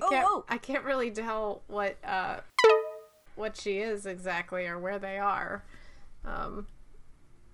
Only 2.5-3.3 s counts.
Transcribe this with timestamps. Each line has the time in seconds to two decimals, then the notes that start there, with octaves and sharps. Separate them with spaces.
2.59 B5
2.64 A4
2.69 D#5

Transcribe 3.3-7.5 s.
what she is exactly or where they are. Um,